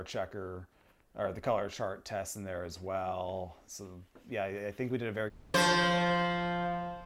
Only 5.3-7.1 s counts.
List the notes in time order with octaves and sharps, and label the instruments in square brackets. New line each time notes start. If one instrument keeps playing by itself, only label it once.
[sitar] F3 C5